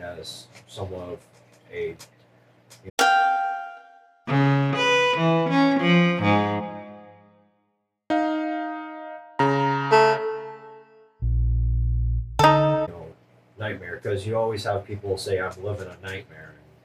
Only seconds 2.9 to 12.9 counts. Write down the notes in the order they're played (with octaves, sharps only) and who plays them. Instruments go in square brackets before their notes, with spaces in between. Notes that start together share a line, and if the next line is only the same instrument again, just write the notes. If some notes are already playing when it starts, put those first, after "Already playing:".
[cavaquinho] F5 G5
[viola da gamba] C#3
B4
E3
C#4
F3
G#2
[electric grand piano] D#4 F5
C#3 A#5
[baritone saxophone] A3
[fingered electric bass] A#1
[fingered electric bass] D3 [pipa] D#4 A4